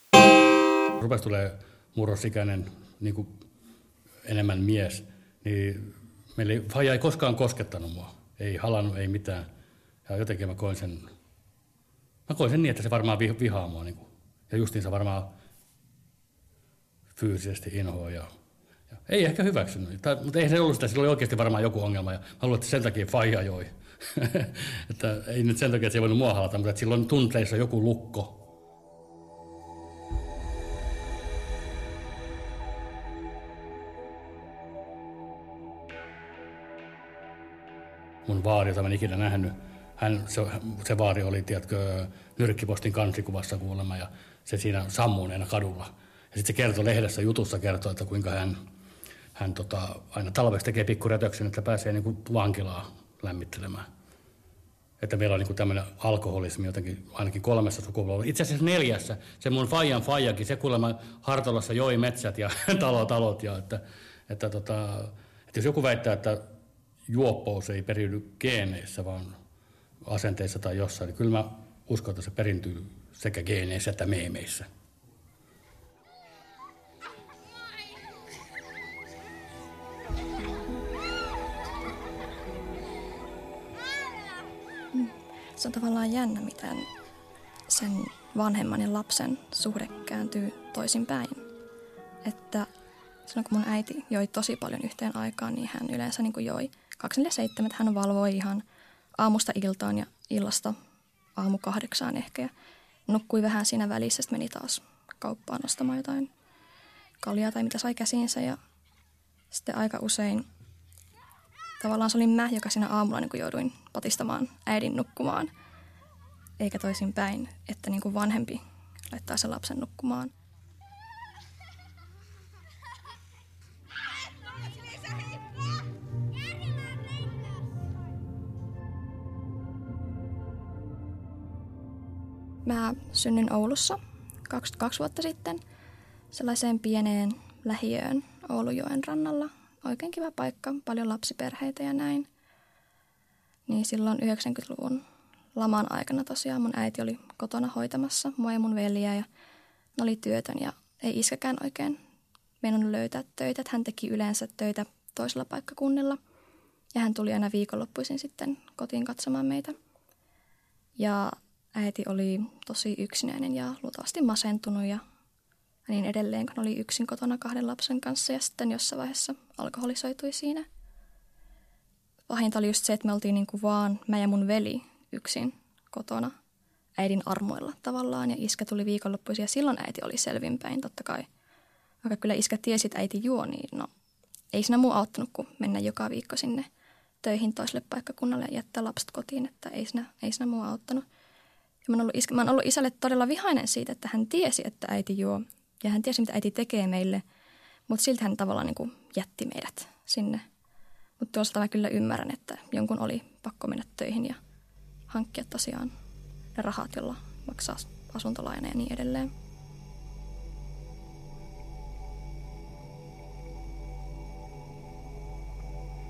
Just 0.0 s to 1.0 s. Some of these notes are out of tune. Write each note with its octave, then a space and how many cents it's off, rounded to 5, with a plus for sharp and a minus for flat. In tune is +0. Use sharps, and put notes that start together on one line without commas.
D#4 +45 G4 +0 C5 +0